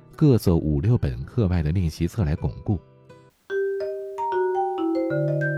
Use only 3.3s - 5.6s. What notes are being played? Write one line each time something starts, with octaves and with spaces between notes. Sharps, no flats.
G4
D#5
A#5
F#4
G5
E4
C5
D3
D#5
G6